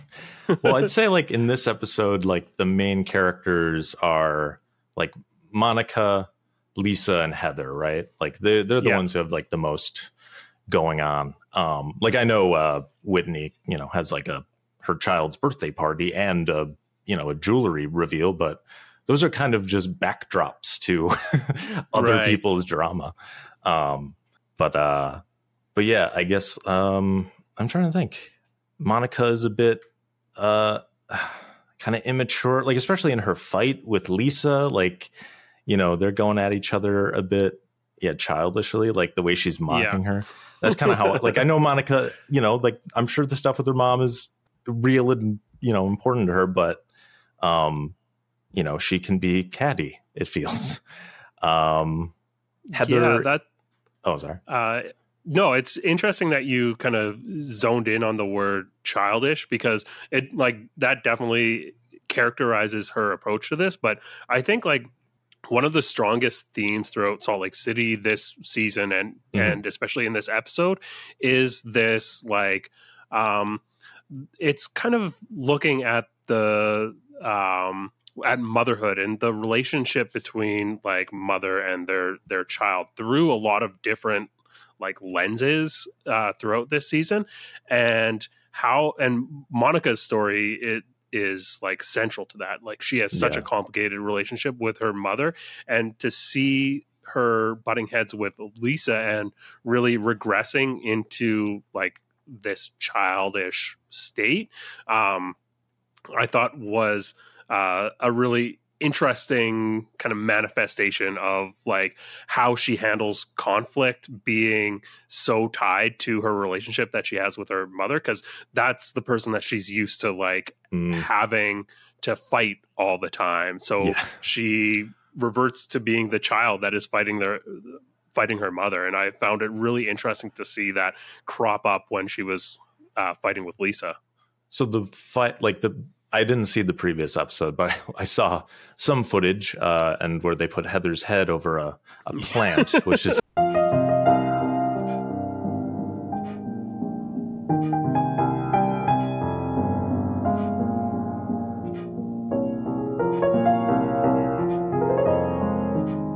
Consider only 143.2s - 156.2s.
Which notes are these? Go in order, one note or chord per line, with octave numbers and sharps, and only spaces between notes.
F3 F5
D#5
C3 D#5
D#5
C2 F5
C2
G3
G2
G#1
G#1
G#3 G5
A#2
A#1
A#1
D#3 G5
G5
C3
G#5
C2 G#5
G3 G5
C3 G#5
F2
G1
G1
G#3 F5
A#2
A#1
A#1
F3
A#2
C2 C#5
C2
G#4
F3 A#4
C#5
A#2
F5
C2
C2
F3
C3 G#4
A#4
C5
C#5
F2 D#5
G#3
D#3